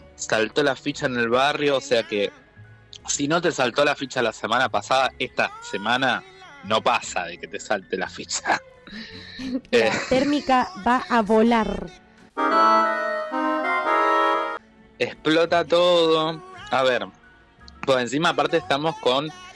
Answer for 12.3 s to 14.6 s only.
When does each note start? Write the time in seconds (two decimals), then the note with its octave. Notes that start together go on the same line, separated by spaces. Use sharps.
12.37 C#4 D#4 G4 G#4 A#4
12.51 A3 E4 E5 F#6
12.84 D#5
13.32 C4 D#4
13.64 F#4 D#5 F5 C6
13.85 E4 G#4 A#4 C#5 D#5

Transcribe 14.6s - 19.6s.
Explota todo. A ver, por encima aparte estamos con